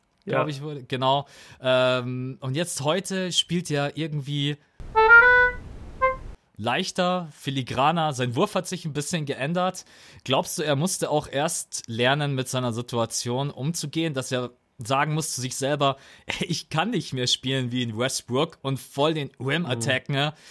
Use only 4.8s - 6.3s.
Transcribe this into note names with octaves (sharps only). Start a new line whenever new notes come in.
A4
A#4
B4
C5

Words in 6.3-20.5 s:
leichter, filigraner. Sein Wurf hat sich ein bisschen geändert. Glaubst du, er musste auch erst lernen, mit seiner Situation umzugehen, dass er sagen muss zu sich selber, ich kann nicht mehr spielen wie in Westbrook und voll den Rim attacken, ne?